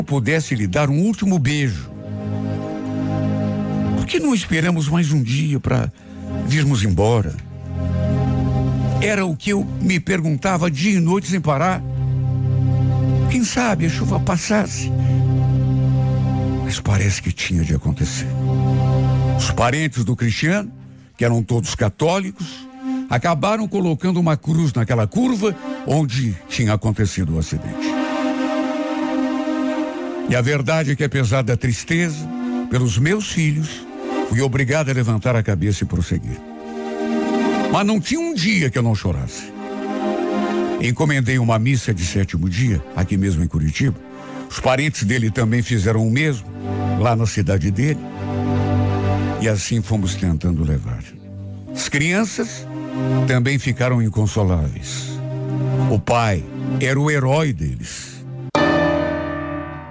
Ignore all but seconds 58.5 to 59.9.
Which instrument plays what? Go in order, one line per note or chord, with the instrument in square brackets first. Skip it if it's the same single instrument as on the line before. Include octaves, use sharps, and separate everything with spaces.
[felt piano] E2 G2 E3 [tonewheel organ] D3 [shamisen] D4 [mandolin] D5 D#5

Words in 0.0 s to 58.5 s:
pudesse lhe dar um último beijo. Por que não esperamos mais um dia para virmos embora? Era o que eu me perguntava dia e noite sem parar. Quem sabe a chuva passasse. Mas parece que tinha de acontecer. Os parentes do Cristiano que eram todos católicos, acabaram colocando uma cruz naquela curva onde tinha acontecido o acidente. E a verdade é que, apesar da tristeza, pelos meus filhos, fui obrigado a levantar a cabeça e prosseguir. Mas não tinha um dia que eu não chorasse. Encomendei uma missa de sétimo dia, aqui mesmo em Curitiba, Os parentes dele também fizeram o mesmo, lá na cidade dele. E assim fomos tentando levar. As crianças também ficaram inconsoláveis. O pai era o herói deles.